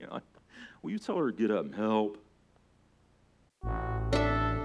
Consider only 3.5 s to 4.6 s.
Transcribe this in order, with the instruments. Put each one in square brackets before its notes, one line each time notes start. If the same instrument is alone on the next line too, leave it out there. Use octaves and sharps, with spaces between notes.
[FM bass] A1 [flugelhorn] F#4
[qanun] D4 E5 [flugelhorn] A4